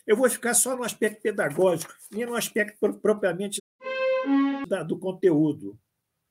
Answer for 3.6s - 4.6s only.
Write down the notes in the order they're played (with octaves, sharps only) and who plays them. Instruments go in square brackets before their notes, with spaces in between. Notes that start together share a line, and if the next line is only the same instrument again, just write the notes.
[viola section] C5
C#4